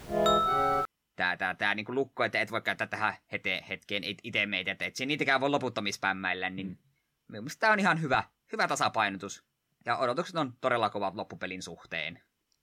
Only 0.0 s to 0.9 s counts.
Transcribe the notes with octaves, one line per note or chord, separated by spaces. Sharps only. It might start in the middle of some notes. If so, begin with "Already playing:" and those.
E3 G#3 F4
E6
C#3 G4 F#5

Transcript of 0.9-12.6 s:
tää, tää, tää niin lukko, että et voi käyttää tähän hete, hetkeen itemeitä, että et niitäkään voi loputtomispämmäillä, niin mm. mielestäni tämä on ihan hyvä, hyvä tasapainotus. Ja odotukset on todella kovat loppupelin suhteen.